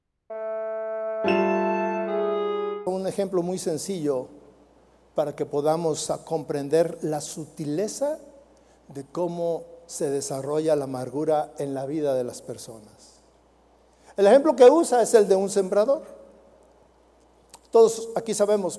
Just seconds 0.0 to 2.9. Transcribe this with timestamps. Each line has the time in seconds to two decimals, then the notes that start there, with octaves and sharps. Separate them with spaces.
0.30 A3
1.24 G3 F4 A5 E7
2.08 G#4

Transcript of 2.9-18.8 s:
un ejemplo muy sencillo para que podamos comprender la sutileza de cómo se desarrolla la amargura en la vida de las personas. El ejemplo que usa es el de un sembrador. Todos aquí sabemos